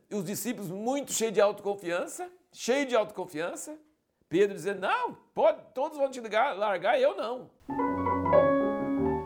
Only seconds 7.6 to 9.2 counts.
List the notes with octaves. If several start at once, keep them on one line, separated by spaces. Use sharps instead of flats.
C#3 A5
B4 B5
F#2
C#6
F#2 B4 B5
E3 B5
C#5 C#6
C#3
G#3
C#3
D#2
A5